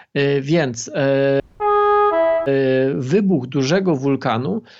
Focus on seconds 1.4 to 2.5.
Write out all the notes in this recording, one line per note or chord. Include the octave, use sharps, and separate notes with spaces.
G#4
E4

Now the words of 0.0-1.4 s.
Więc